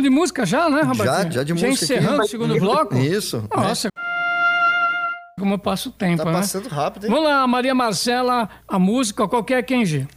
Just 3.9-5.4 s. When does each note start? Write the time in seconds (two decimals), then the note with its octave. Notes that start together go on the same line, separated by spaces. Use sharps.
4.01 F5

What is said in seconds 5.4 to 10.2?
como passa o tempo, Tá né? passando rápido, hein? Vamos lá, Maria Marcela, a música, qualquer Kenji.